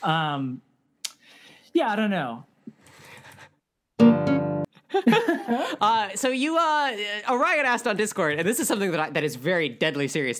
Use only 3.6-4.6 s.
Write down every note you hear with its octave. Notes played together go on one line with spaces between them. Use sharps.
G2 D3 F3 A#3
C#4